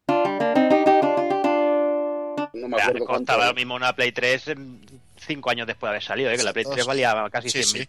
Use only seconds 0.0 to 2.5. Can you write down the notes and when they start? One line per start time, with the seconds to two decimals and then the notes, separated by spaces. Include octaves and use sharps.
0.09 D4 F4
0.25 G3
0.40 A#3 D4
0.55 C4 D#4
0.70 D#4 G4
0.86 D#4 G4
1.02 D4 F4
1.17 F4
1.30 G4
1.44 D4 F4
2.37 D4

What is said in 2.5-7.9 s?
No me acuerdo Costaba lo mismo una Play 3 cinco años después de haber salido, ¿eh? que la Play 3 valía casi Sí, 100.000 sí.